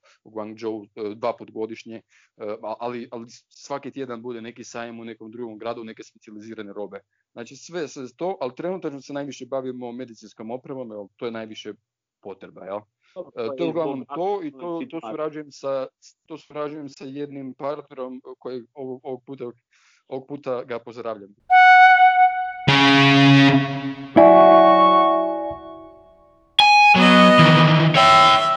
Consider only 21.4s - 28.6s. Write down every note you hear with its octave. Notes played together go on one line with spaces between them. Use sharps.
F#5
C#3 C#4
F#3 E4 F#4 D5 E5 G#5 C#6
G#5
F#3 B3 D#5
D#3 E3
C#5 E5 G5